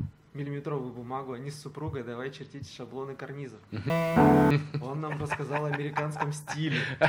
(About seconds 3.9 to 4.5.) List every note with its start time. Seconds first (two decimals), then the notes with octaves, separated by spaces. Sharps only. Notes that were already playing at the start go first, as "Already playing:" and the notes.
Already playing: E3
4.16 E2 D3 F#3 A3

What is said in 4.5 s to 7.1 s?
Он нам рассказал о американском стиле.